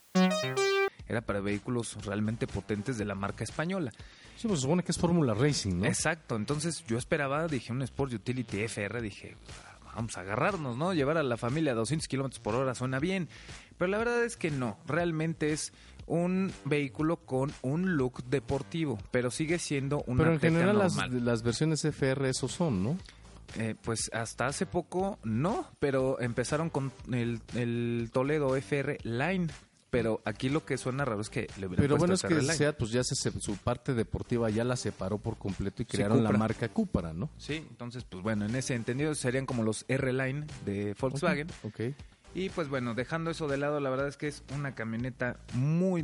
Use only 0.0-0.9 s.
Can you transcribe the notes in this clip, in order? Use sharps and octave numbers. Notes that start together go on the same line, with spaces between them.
F#3
D#5
C3
G4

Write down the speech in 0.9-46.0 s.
era para vehículos realmente potentes de la marca española. Sí, pues supone que es Fórmula Racing, ¿no? Exacto, entonces yo esperaba, dije, un Sport Utility FR, dije, vamos a agarrarnos, ¿no? Llevar a la familia a 200 kilómetros por hora suena bien, pero la verdad es que no, realmente es un vehículo con un look deportivo, pero sigue siendo una Pero en general las, las versiones FR esos son, ¿no? Eh, pues hasta hace poco no, pero empezaron con el, el Toledo FR Line. Pero aquí lo que suena raro es que le hubieran Pero bueno, es que. Seat pues ya se, su parte deportiva ya la separó por completo y Sí, crearon la marca Cupra, ¿no? Sí, entonces, pues bueno, en ese entendido serían como los R-Line de Volkswagen. Ok. Y pues bueno, dejando eso de lado, la verdad es que es una camioneta muy,